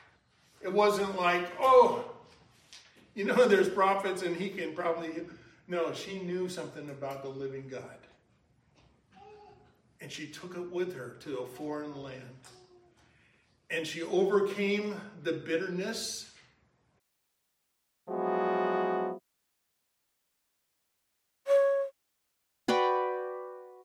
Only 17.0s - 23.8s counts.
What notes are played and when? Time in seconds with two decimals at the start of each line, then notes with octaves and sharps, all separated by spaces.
18.09 F3 F#3 G#3 B3 E4 F#4
21.47 C#5
22.68 F#4 B4 D5 G5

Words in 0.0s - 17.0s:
It wasn't like, oh, you know, there's prophets and he can probably. No, she knew something about the living God and she took it with her to a foreign land. And she overcame the bitterness